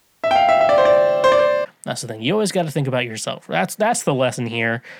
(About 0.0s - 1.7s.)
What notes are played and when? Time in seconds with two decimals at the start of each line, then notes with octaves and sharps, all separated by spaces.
0.24 E5
0.31 G5
0.36 F5
0.49 E5
0.61 E5
0.69 D5
0.78 C5
0.85 D5
1.24 C5
1.32 D5
1.39 C5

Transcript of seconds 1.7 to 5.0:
That's the thing. You always got to think about yourself. That's that's the lesson here